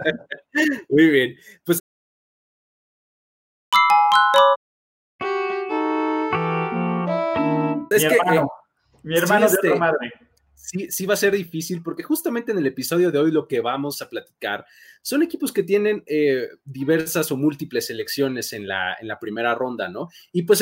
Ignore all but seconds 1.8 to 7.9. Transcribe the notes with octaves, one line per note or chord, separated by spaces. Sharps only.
B5 D6 E6 C7
G#5
C6 E6 F#6
C#5 B5 D6
F#4 G4
D#4 A4
E3 F#4 G4 A#4
F3 A#3
E4 D5
D#3 A#3 C#4 D4 A#4 A5 E6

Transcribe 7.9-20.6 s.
es mi que hermano, eh, mi hermano sí, de otra este, madre. sí, sí va a ser difícil porque justamente en el episodio de hoy lo que vamos a platicar son equipos que tienen eh, diversas o múltiples selecciones en la, en la primera ronda, ¿no? Y pues